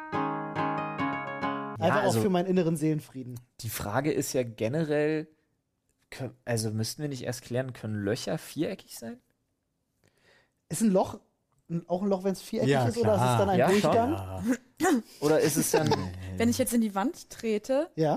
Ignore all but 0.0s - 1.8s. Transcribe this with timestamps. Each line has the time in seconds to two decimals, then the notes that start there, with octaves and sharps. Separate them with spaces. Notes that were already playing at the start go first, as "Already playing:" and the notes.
Already playing: D#4
0.12 D#3 G#3 C#4 G#4
0.56 D#3 G#3 C#4 G#4
0.78 D#5
0.98 C#3 G#3 C#4 C#5
1.13 C#5
1.27 C#5
1.42 C#3 G#3 C#4 F#5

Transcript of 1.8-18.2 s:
Einfach also- auch für meinen inneren Seelenfrieden. Die Frage ist ja generell, also müssten wir nicht erst klären, können Löcher viereckig sein? Ist ein Loch auch ein Loch, wenn es viereckig Ja, ist, oder ist es klar. dann ein Ja. Durchgang? Oder ist es dann, Wenn ich jetzt in die Wand trete, Ja.